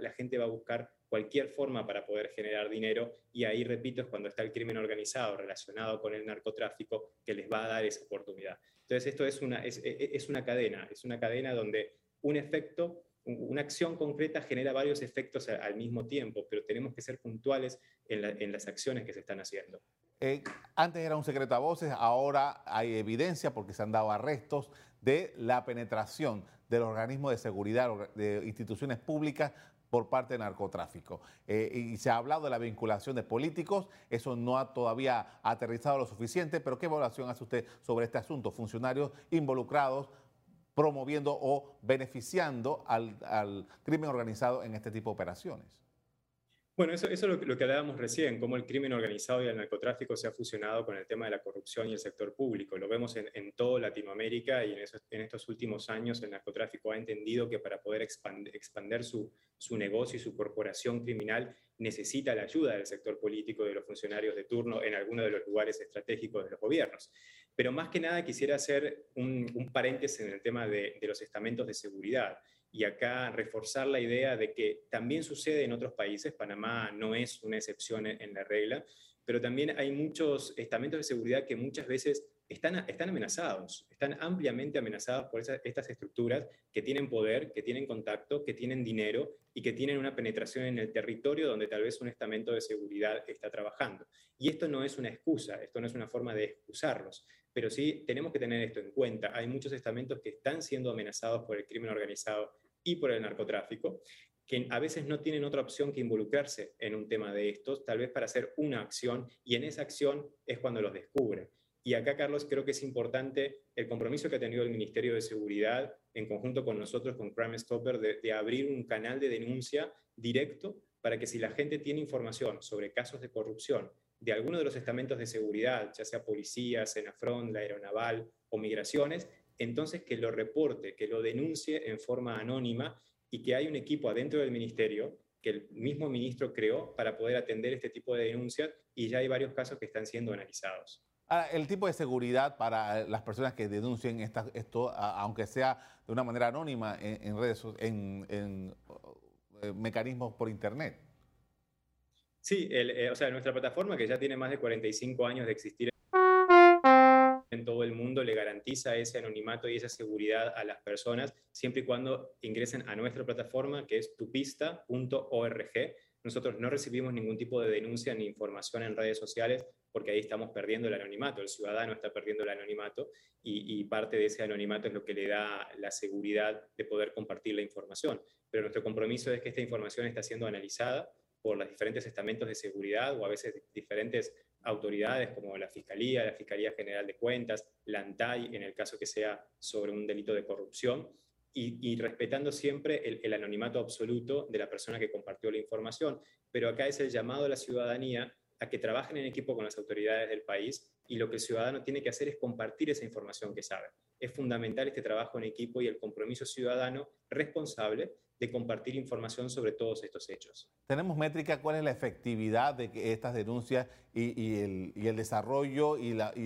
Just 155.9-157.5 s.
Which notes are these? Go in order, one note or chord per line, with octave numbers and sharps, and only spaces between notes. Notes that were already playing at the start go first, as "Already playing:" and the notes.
F#4
F4
C4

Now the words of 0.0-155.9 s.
la gente va a buscar cualquier forma para poder generar dinero y ahí, repito, es cuando está el crimen organizado relacionado con el narcotráfico que les va a dar esa oportunidad. Entonces, esto es una, es, es una cadena, es una cadena donde un efecto, una acción concreta genera varios efectos al mismo tiempo, pero tenemos que ser puntuales en, las acciones que se están haciendo. Eh, antes era un secreto a voces, ahora hay evidencia porque se han dado arrestos de la penetración del organismo de seguridad de instituciones públicas por parte del narcotráfico. Eh, y se ha hablado de la vinculación de políticos, eso no ha todavía aterrizado lo suficiente, pero ¿qué evaluación hace usted sobre este asunto? Funcionarios involucrados promoviendo o beneficiando al, crimen organizado en este tipo de operaciones. Bueno, eso, es lo, que hablábamos recién, cómo el crimen organizado y el narcotráfico se ha fusionado con el tema de la corrupción y el sector público. Lo vemos en, en toda Latinoamérica y en, estos últimos años el narcotráfico ha entendido que para poder expandir su, su negocio y su corporación criminal necesita la ayuda del sector político de los funcionarios de turno en algunos de los lugares estratégicos de los gobiernos. Pero más que nada quisiera hacer un, paréntesis en el tema de, los estamentos de seguridad y acá reforzar la idea de que también sucede en otros países, Panamá no es una excepción en la regla, pero también hay muchos estamentos de seguridad que muchas veces están, están amenazados, están ampliamente amenazados por estas estructuras que tienen poder, que tienen contacto, que tienen dinero y que tienen una penetración en el territorio donde tal vez un estamento de seguridad está trabajando. Y esto no es una excusa, esto no es una forma de excusarlos, pero sí tenemos que tener esto en cuenta. Hay muchos estamentos que están siendo amenazados por el crimen organizado y por el narcotráfico, que a veces no tienen otra opción que involucrarse en un tema de estos, tal vez para hacer una acción, y en esa acción es cuando los descubren. Y acá, Carlos, creo que es importante el compromiso que ha tenido el Ministerio de Seguridad en conjunto con nosotros, con Crime Stopper, de, abrir un canal de denuncia directo para que si la gente tiene información sobre casos de corrupción de alguno de los estamentos de seguridad, ya sea policía, Senafrón, la aeronaval o migraciones, entonces que lo reporte, que lo denuncie en forma anónima y que hay un equipo adentro del ministerio que el mismo ministro creó para poder atender este tipo de denuncias y ya hay varios casos que están siendo analizados. Ah, el tipo de seguridad para las personas que denuncien esto, aunque sea de una manera anónima en, redes, en, en, eh, mecanismos por Internet. Sí, eh, o sea, nuestra plataforma, que ya tiene más de 45 años de existir